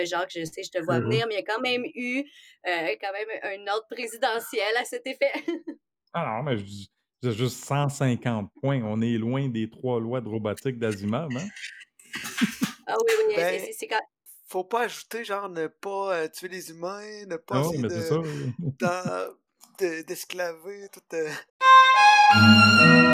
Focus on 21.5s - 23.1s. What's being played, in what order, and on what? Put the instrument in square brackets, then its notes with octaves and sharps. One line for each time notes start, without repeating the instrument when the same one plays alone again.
[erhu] C5
G#5
[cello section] G#2 A3 [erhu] F6
[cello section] E3 B3 D#5